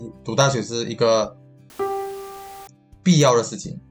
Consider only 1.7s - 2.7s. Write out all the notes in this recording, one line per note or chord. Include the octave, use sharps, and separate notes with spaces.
G4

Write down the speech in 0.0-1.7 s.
读大学是一个